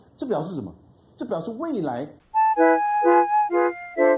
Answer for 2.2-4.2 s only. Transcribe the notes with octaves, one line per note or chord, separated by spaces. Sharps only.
A5
E4 B4 G#5
F4 G#4 B4
F4 G#4 B4 F5
D4 F4 A4 C5 E5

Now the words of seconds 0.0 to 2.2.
这表示什么？这表示未来。